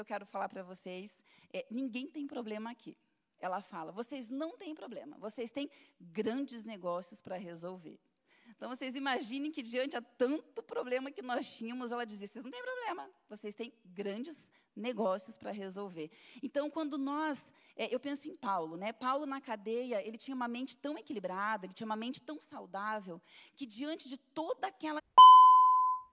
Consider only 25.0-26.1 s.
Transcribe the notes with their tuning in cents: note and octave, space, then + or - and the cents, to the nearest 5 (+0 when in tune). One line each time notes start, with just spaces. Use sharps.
B5 +45